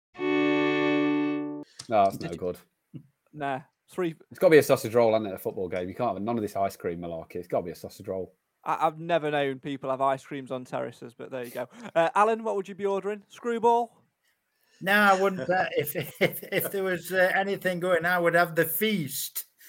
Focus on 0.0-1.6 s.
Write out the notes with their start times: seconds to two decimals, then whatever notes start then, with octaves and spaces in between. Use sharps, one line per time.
0.18 D3 D4 F#4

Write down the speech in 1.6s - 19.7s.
No, that's no good. Nah, three. It's got to be a sausage roll, hasn't it? A football game. You can't have none of this ice cream malarkey. It's got to be a sausage roll. I, I've never known people have ice creams on terraces, but there you go. Uh, Alan, what would you be ordering? Screwball. No, I wouldn't. Uh, if, if if there was uh, anything going, I would have the feast